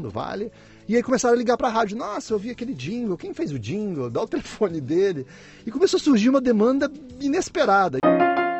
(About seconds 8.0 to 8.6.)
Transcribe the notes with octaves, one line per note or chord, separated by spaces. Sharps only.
F3 C#4 D#4 D#5
F4 F5
F4 F5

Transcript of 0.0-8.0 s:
do Vale. E aí começaram a ligar para a rádio. Nossa, eu vi aquele jingle. Quem fez o jingle? Dá o telefone dele. E começou a surgir uma demanda inesperada.